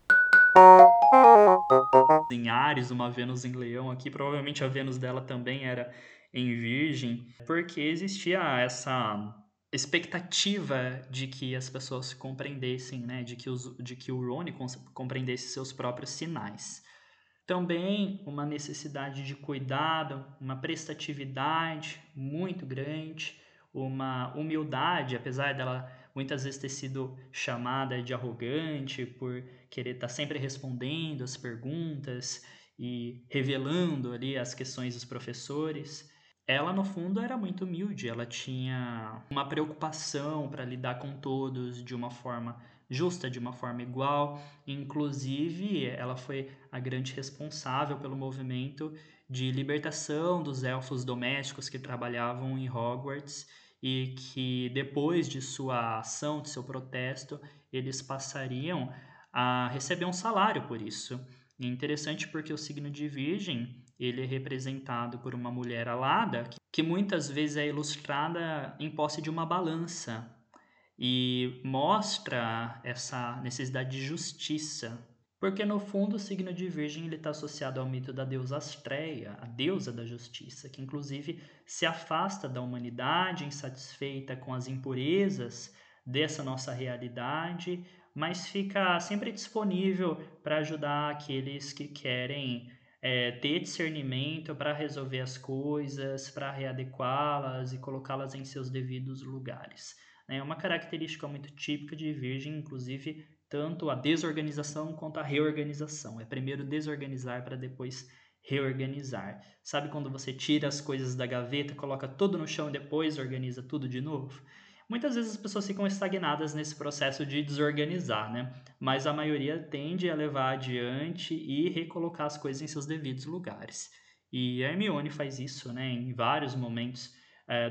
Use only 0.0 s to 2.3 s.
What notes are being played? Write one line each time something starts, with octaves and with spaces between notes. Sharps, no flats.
F#6
F#6
F#3 A#5
F5
G#5
C4
A#3 G#5
G#3
F#3 C6
C3 D#6
C3 A#5
D#3